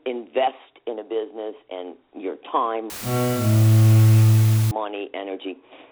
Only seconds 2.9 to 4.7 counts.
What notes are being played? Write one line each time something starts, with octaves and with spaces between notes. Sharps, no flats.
B2
A2